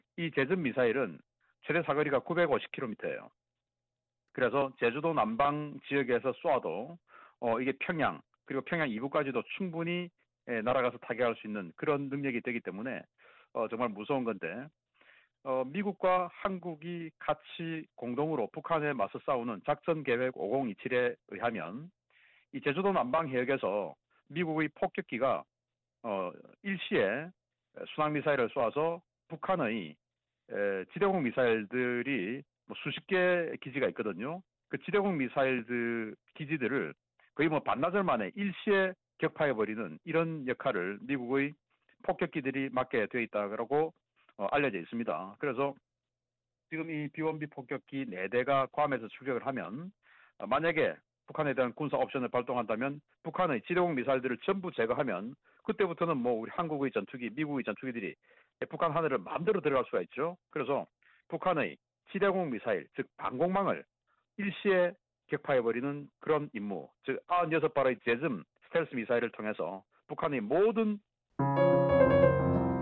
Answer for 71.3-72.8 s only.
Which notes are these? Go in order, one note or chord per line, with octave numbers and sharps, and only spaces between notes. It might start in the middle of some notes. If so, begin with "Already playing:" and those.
C#3
F3 C#5
C#3
F2 C#5
C5
F#1 C#5
F#1 C5
F2
C2